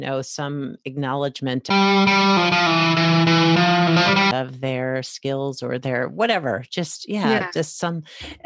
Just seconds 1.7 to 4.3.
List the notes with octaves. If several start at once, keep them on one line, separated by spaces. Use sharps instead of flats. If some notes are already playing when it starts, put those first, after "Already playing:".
Already playing: G3
G3
F3
F3
E3
E3
E3
F3
E3
F3
G3
G3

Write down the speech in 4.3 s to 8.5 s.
of their skills or their whatever just yeah, yeah, just some